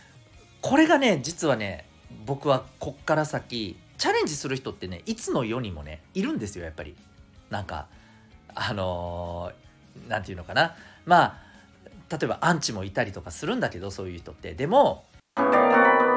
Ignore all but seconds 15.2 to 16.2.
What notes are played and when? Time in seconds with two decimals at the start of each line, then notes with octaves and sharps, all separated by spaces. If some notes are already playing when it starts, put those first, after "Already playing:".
15.37 A2 C#3 B3 C#4
15.52 D#3 D5 F5
15.70 A#3 C4 F#4
15.85 B5
16.00 B3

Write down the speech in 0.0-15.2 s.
これがね、実はね、僕はこっから先、チャレンジする人ってね、いつの世にもね、いるんですよ、やっぱり。なんかあのー、なんていうのかなまあ例えばアンチもいたりとかするんだけどそういう人ってでも